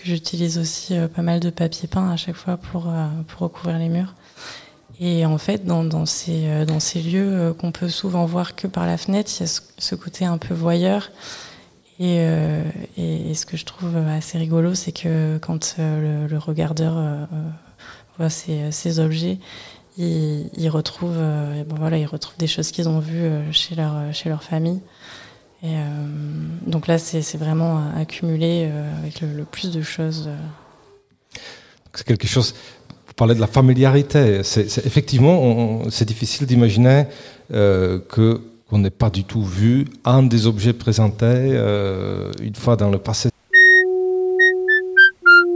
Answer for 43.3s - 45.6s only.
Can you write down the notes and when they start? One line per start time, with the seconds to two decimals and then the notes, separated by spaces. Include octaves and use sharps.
43.53 F#4 A#6
44.39 A#6
44.68 A6
44.97 G6
45.25 F4 F6